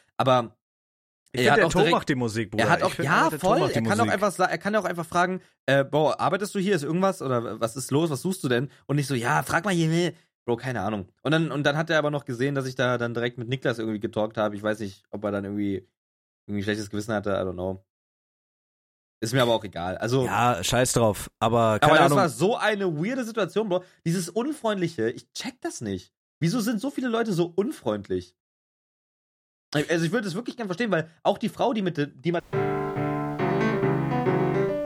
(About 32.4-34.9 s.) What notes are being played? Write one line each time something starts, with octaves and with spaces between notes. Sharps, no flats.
D2 D3 G3
D2 D3
C#2 C#3 E3 F#3
G3
A3
G3
C#2 C#3 E3 G3
B3
C#2 C#3 E3 F#3
F#3
G3
D4